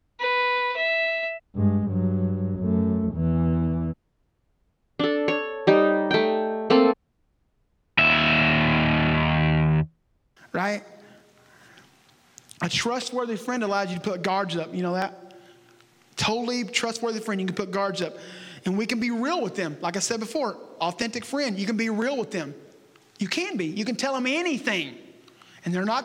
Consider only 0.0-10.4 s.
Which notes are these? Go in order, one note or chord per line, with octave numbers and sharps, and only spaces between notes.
B4
E5
G2 G#3
G2 F#3
F#2 A3
E2 E3
D4 A4
C#5
G3 D#4
A3 G5
A3 A#3 C4 A4
D#2 E5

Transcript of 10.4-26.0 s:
right? A trustworthy friend allows you to put guards up. You know that? Totally trustworthy friend, you can put guards up. And we can be real with them. Like I said before, authentic friend, you can be real with them. You can be. You can tell them anything. And they're not